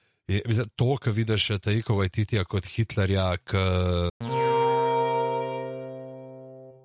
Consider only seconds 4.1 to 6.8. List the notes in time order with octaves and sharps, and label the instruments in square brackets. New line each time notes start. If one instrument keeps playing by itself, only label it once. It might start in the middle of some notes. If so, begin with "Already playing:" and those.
[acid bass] A#2
[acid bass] C3 [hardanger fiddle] A#4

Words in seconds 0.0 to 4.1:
Je- za To, kar vidiš Tajkova Titija kot Hitlerja, ki